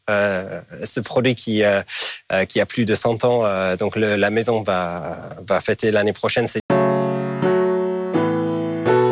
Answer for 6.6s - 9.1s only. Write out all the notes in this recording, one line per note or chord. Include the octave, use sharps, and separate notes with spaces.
C#3 F#3 A3
F#3 A3 F#4
A2 E3 B3
B2 B3 F#4 A4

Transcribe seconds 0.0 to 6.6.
Euh, ce produit qui euh, qui a plus de 100 ans, donc la maison va va fêter l'année prochaine ses